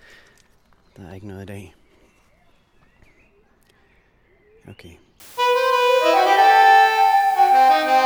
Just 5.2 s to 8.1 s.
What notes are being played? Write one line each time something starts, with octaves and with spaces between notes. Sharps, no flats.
B4
C5
B4
C5
E4 D#5
F#4 G5
G4 G5
A4 G5
F#4 G5
C4
D#4
C4